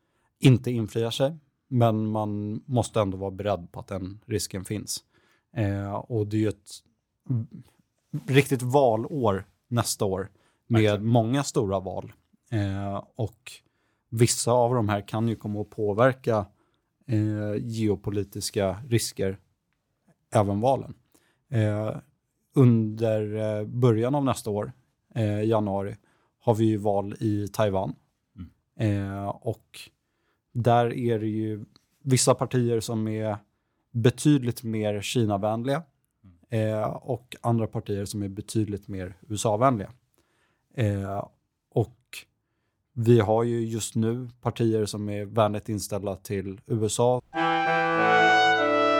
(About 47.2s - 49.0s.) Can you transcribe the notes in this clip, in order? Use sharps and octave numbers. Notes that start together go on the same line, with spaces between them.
E3 G5
E3
A2 F#5
A2
D4 E5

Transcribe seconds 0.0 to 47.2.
inte infriar sig, men man måste ändå vara beredd på att den risken finns. Eh, och det är ju ett riktigt valår nästa år med Verkligen. många stora val. Eh, och vissa av de här kan ju komma att påverka eh, geopolitiska risker även valen. Eh, under eh, början av nästa år, eh, januari, har vi ju val i Taiwan. Eh, och där är det ju vissa partier som är betydligt mer Kina-vänliga eh, och andra partier som är betydligt mer USA-vänliga. Eh, och vi har ju just nu partier som är vänligt inställda till USA